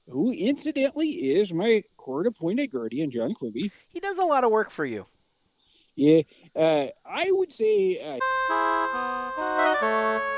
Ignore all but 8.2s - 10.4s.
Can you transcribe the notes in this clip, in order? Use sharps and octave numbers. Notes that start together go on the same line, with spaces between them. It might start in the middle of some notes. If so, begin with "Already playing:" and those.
Already playing: C5
E4 G#4
B3
D#4 F#4
E5
D#5
D5
A3 C#5